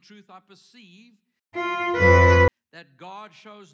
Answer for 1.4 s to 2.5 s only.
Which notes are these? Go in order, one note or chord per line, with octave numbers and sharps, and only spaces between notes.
F4
F2 B4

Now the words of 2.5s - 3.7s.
that God shows